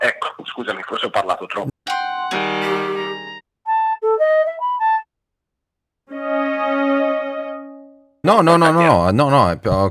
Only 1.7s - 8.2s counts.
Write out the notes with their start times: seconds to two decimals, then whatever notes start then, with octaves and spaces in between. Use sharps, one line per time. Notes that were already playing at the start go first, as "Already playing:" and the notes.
1.87 F#5 G5 C6
2.31 D#3 G3 G#4
2.62 G4
2.96 A#5
3.66 A5
4.02 A4
4.19 D#5
4.46 E5
4.60 B5
4.79 A5
6.12 C#4 D#5